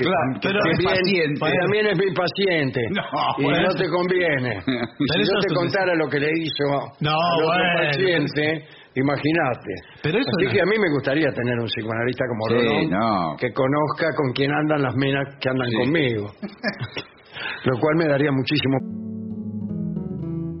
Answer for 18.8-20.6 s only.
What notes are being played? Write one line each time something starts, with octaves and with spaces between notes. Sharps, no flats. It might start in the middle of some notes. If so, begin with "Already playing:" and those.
Already playing: F#3 A3
G#2
G#2
F#3
E2 E3 G#3
D#3 F#3
C#3
D#3
E3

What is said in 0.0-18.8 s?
Claro, que pero es también, paciente. que también es muy paciente. No, y bueno. no te conviene. Pero si eso yo te un- contara lo que le hizo No, al otro bueno. paciente, imagínate. Pero eso Así no- que a mí me gustaría tener un psicoanalista como Sí, Rolón no. que conozca con quién andan las minas que andan Sí. conmigo. Lo cual me daría muchísimo